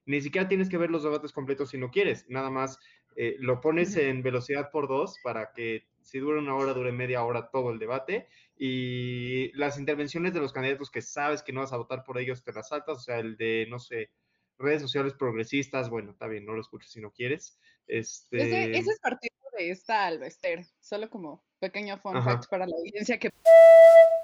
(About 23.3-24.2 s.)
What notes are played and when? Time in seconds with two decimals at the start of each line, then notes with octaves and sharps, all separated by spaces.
23.46 E5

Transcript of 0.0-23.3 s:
Ni siquiera tienes que ver los debates completos si no quieres. Nada más eh, lo pones en velocidad por dos para que si dura una hora, dure media hora todo el debate. Y las intervenciones de los candidatos que sabes que no vas a votar por ellos, te las saltas. O sea, el de, no sé, redes sociales progresistas, bueno, está bien, no lo escuches si no quieres. Este... Ese, es partido de esta Albester, solo como pequeño fun fact para la audiencia que